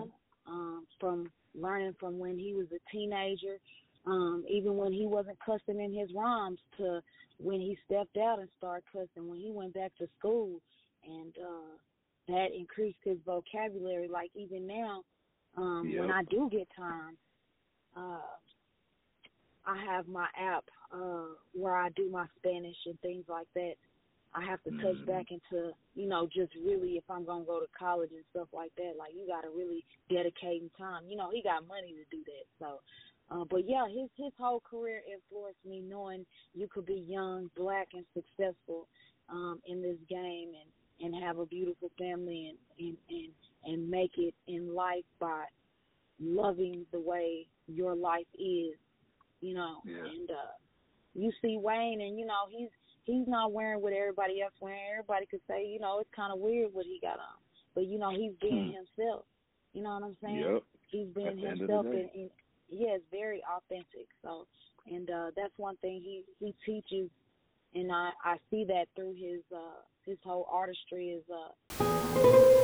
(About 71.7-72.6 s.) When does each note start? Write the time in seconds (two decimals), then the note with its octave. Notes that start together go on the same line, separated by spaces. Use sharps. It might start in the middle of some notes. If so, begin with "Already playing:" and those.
71.80 E2 G#4
72.03 E2
72.16 C5
72.24 B2 B4
72.33 C5